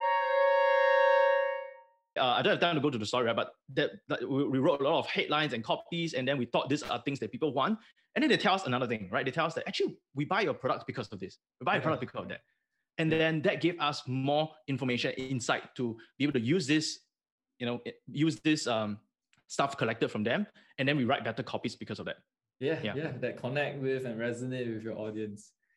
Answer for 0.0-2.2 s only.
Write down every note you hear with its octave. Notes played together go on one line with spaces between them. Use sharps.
C5 C#5 A#5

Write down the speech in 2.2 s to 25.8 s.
Uh, I don't have time to go to the story, right? but that, that we, wrote a lot of headlines and copies. And then we thought these are things that people want. And then they tell us another thing, right? They tell us that actually we buy your product because of this. We buy your product because of that. And then that gave us more information, insight to be able to use this, you know, use this um, stuff collected from them. And then we write better copies because of that. Yeah, yeah, yeah, that connect with and resonate with your audience.